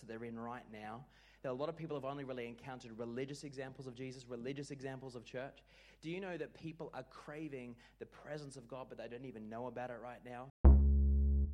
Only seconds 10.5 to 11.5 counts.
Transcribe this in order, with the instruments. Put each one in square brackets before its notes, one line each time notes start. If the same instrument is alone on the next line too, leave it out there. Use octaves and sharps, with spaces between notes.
[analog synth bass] C#2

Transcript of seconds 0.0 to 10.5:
that they're in right now? Are a lot of people have only really encountered religious examples of Jesus, religious examples of church. Do you know that people are craving the presence of God, but they don't even know about it right now?